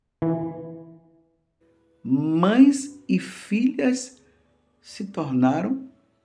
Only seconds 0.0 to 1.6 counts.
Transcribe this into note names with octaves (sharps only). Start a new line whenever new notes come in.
E3